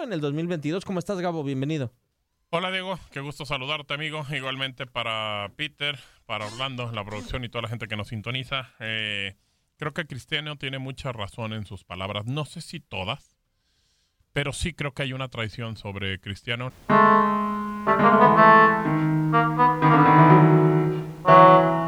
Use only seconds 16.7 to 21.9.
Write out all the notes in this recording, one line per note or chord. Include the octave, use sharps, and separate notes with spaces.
G#3 A3
G3 A3
G#3
A#3
A3
B3
E3
A3
D#3
A#3
B3
D#3 B3
A#3
D3
B3
D#3
E3
F#3
E3 F#3